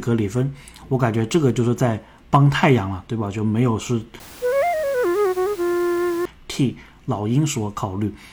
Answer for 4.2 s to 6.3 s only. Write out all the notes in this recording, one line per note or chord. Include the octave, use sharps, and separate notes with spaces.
B4
C#5
F5
D#5
C#5
B4
F4
G#4
F#4
F#4
G#4
F4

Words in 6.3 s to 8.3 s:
替老鹰所考虑，